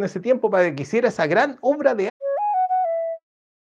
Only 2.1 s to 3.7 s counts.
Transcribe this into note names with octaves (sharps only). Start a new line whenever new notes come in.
C#5
G#5
F#5
F#5
E5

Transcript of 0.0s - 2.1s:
en ese tiempo para que hiciera esa gran obra de